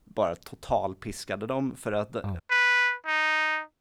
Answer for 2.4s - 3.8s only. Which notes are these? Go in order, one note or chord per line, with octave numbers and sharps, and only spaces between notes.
B4
D#4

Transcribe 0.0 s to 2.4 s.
bara totalpiskade dem för att, Ja.